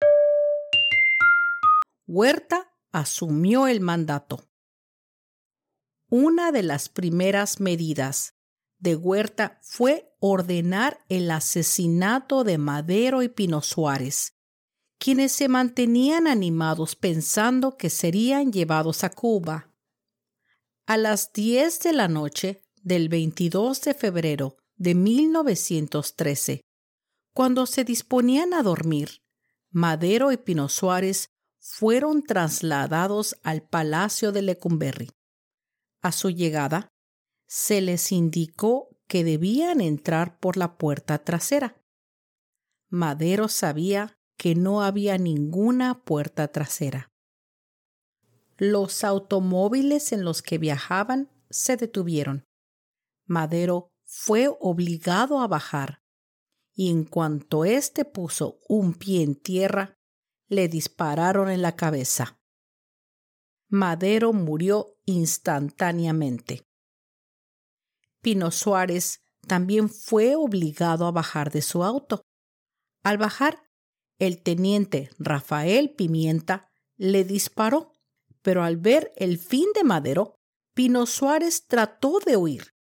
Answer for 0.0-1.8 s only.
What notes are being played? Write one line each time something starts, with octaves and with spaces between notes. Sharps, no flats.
D5
F7
C7
F6
D#6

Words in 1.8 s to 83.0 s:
Huerta asumió el mandato. Una de las primeras medidas de Huerta fue ordenar el asesinato de Madero y Pino Suárez, quienes se mantenían animados pensando que serían llevados a Cuba. A las 10 de la noche del 22 de febrero de 1913, cuando se disponían a dormir, Madero y Pino Suárez fueron trasladados al Palacio de Lecumberri. A su llegada, se les indicó que debían entrar por la puerta trasera. Madero sabía que no había ninguna puerta trasera. Los automóviles en los que viajaban se detuvieron. Madero fue obligado a bajar y en cuanto éste puso un pie en tierra, le dispararon en la cabeza. Madero murió instantáneamente. Pino Suárez también fue obligado a bajar de su auto. Al bajar, el teniente Rafael Pimienta le disparó, pero al ver el fin de Madero, Pino Suárez trató de huir,